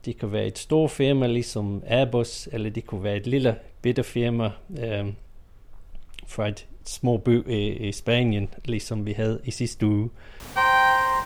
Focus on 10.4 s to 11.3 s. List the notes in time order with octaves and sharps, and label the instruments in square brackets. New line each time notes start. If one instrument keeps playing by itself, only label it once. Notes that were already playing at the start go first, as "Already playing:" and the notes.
[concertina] C5 A#5 [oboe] G5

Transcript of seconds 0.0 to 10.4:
De kan være et stort firma, ligesom Airbus, eller de kunne være et lille bitte firma øh, fra et små by i, i Spanien, ligesom vi havde i sidste uge.